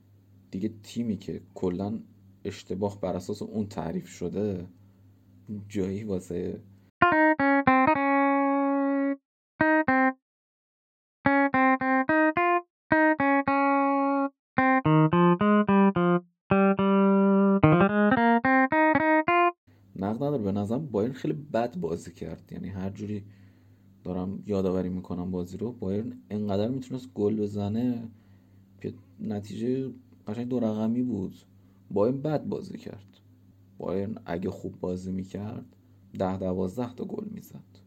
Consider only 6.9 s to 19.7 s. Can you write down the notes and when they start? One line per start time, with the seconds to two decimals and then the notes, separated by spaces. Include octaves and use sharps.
7.02 F4
7.12 D#4
7.40 C#4
7.67 C4
7.87 D#4
7.95 C#4
9.61 D#4
9.88 C4
11.26 C#4
11.54 C4
11.81 C4
12.09 D#4
12.37 F4
12.92 D#4
13.20 C#4
13.48 C#4
14.58 C4
14.86 D#3
15.13 F3
15.41 G#3
15.69 G3
15.96 F3
16.51 G3
16.79 G3
17.64 D#3
17.72 F3
17.81 G3
17.89 G#3
18.11 C4
18.17 A#3
18.45 C4
18.72 D#4
18.95 C#4
19.00 D#4
19.28 F4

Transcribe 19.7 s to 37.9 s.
نقد نداره. به نظرم بایرن خیلی بد بازی کرد. یعنی هر جوری دارم یادآوری می‌کنم بازی رو بایرن انقدر می‌تونست گل بزنه که نتیجه قشنگ دو رقمی بود. بایرن بد بازی کرد. بایرن اگه خوب بازی می‌کرد ده دوازده تا گل می‌زد.